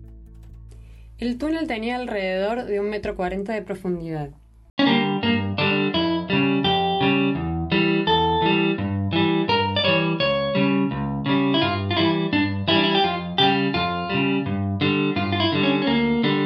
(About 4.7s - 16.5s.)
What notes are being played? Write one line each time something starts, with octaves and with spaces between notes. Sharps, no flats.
C#4
D3 G3 A#3
G2 A#3
D3 G3 D4
F2 E4
C#3 G3
F2 G4
C#3 G3
E2
E3 G3
E2 A4
E3 G3
G2
E3 G3
G2 A#4
D5
E3 G3 C#5
C#2 C#5
C#3 G3
C#2
C#3 G3
E4
G2 F4
F4
E3 G3 E4
G2 D4
E3 G3 E4
D4
E4
G4
F2 F4
C#3 G3 G4
F2 F4
C#3 G3
G2
D3 G3
G2 F4
F4
E4
D3 G3
C#4
C#4
D2 A#3
D3 G3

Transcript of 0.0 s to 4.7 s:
El túnel tenía alrededor de un metro cuarenta de profundidad